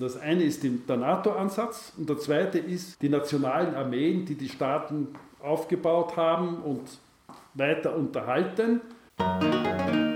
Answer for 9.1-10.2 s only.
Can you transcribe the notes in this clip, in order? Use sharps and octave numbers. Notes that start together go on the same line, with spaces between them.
F#2 A#4
D#3 A#3 D#4
F#4
F#2 G#4
C#4
D#3 A#3
D#4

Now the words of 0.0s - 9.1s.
Das eine ist der NATO-Ansatz und der zweite ist die nationalen Armeen, die die Staaten aufgebaut haben und weiter unterhalten